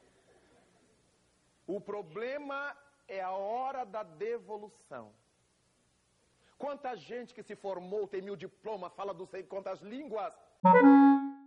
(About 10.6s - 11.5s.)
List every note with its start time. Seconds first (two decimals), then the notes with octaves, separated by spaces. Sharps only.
10.65 F#3
10.74 B4
10.82 C#4